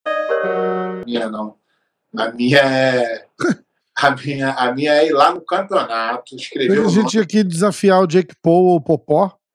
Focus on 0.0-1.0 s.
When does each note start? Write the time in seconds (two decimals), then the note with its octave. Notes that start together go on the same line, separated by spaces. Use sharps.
0.06 D5 D#5
0.29 G4 A#4 C#5
0.44 F#3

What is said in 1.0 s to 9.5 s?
minha, não. A minha é. A minha, a minha é ir lá no campeonato, escrever nome gente aqui desafiar o Jake Paul ou o Popó